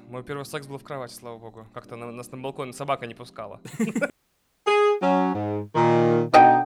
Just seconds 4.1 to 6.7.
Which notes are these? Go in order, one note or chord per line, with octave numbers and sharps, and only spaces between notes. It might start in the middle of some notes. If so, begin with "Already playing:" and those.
G#4
F#3 C#4
G#2
A#2 D#3
B2 D3 D#4 D#5 G5